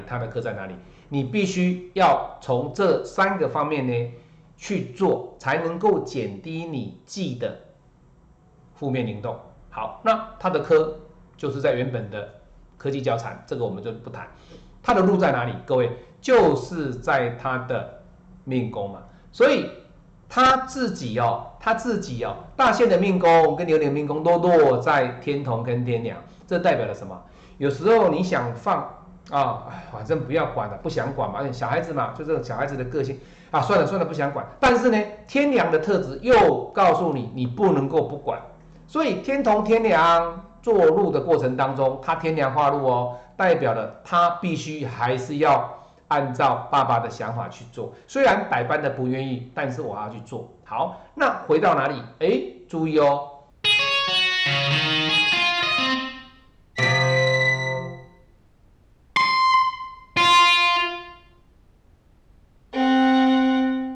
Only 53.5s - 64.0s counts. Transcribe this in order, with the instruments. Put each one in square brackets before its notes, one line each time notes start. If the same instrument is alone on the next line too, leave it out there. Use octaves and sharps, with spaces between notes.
[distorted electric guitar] G#4
C#5
F#4
C#3
D#3
G#4
F4
D#5
C4
[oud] C3 F3 [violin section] B6
[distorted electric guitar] C6
F4
[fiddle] C4 F#5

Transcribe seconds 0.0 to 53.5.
它的科在哪里？你必须要从这三个方面呢去做，才能够减低你记的负面灵动。好，那他的科就是在原本的科技交缠，这个我们就不谈。他的路在哪里？各位就是在他的命宫嘛，所以。他自己哦，他自己哦，大限的命宫跟流年命宫都落在天同跟天梁，这代表了什么？有时候你想放啊，反正不要管了，不想管嘛，小孩子嘛，就这种小孩子的个性啊，算了算了，不想管。但是呢，天梁的特质又告诉你，你不能够不管。所以天同天梁做路的过程当中，他天梁化禄哦，代表了他必须还是要。按照爸爸的想法去做，虽然百般的不愿意，但是我要去做好。那回到哪里？哎，注意哦，